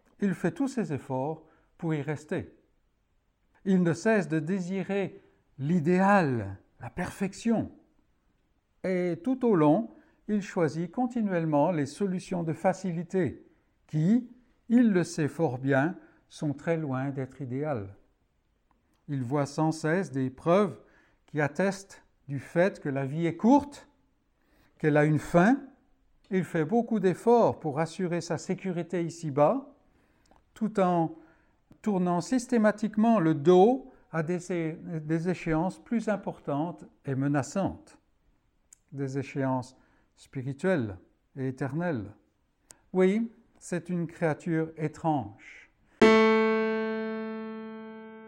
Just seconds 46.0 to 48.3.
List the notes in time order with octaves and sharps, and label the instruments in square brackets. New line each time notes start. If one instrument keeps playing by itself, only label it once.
[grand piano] A3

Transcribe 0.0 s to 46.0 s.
il fait tous ses efforts pour y rester. Il ne cesse de désirer l'idéal, la perfection, et tout au long, il choisit continuellement les solutions de facilité qui, il le sait fort bien, sont très loin d'être idéales. Il voit sans cesse des preuves qui attestent du fait que la vie est courte, qu'elle a une fin. Il fait beaucoup d'efforts pour assurer sa sécurité ici-bas, tout en tournant systématiquement le dos à des échéances plus importantes et menaçantes, des échéances spirituelles et éternelles. Oui, c'est une créature étrange.